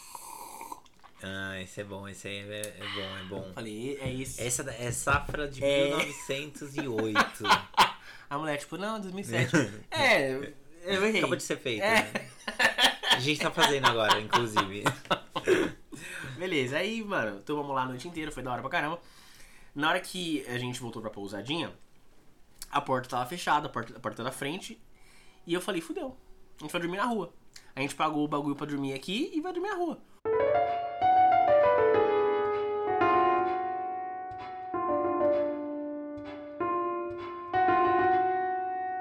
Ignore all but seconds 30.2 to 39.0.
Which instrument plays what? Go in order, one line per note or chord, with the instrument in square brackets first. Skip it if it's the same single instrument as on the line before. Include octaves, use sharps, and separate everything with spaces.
[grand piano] A4
B4
C#5
D5
F5
F#5
F#5
F5
D5
B4
A4
G#4
F#4
F4
F#4
F4
D4
F4
D4
F4
F#4
F4
F#4
F#4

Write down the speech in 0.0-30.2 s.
Ah, esse é bom, esse aí é, é bom, é bom. Falei, é esse. Essa é safra de É. 1908. A mulher, tipo, não, 2007. é, eu errei. Acabou de ser feito, É. né? A gente tá fazendo agora, inclusive. Beleza, aí, mano, tomamos lá a noite inteira, foi da hora pra caramba. Na hora que a gente voltou pra pousadinha, a porta tava fechada, a porta, a porta da frente, e eu falei, fudeu, a gente vai dormir na rua. A gente pagou o bagulho pra dormir aqui e vai dormir na rua.